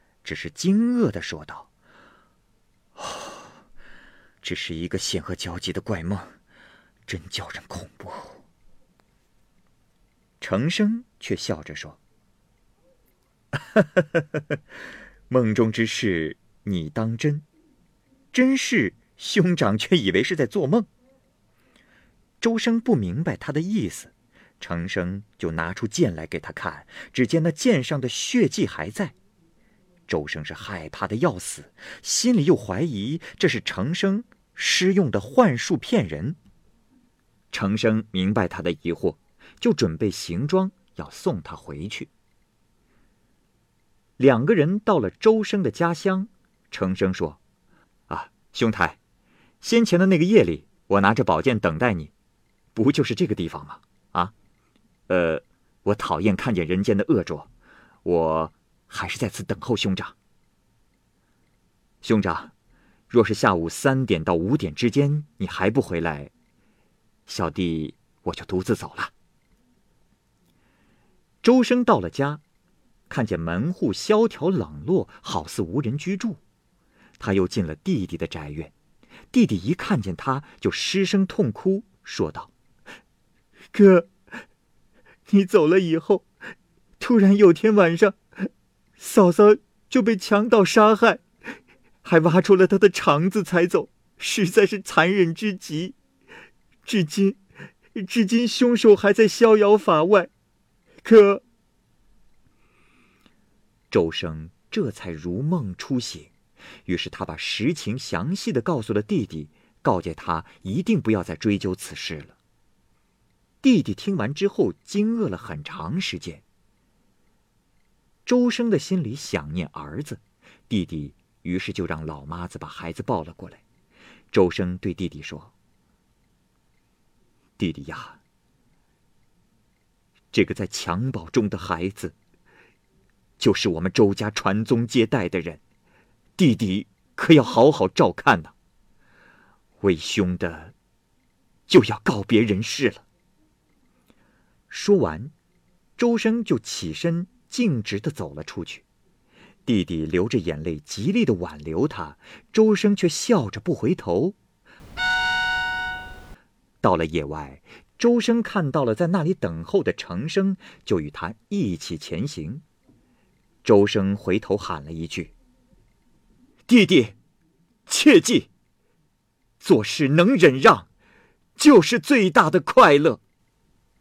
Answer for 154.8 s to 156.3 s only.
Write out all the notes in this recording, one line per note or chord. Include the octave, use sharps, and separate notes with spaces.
F#5 A#5